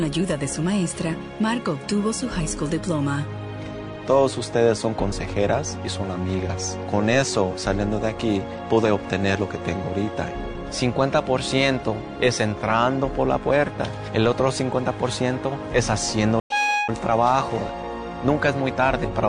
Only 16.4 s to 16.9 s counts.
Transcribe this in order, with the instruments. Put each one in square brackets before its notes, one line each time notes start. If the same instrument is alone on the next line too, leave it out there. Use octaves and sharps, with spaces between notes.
[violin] G#5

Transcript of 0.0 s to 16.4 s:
la ayuda de su maestra, Marco obtuvo su high school diploma. Todos ustedes son consejeras y son amigas. Con eso, saliendo de aquí, pude obtener lo que tengo ahorita. 50% es entrando por la puerta, el otro 50% es haciendo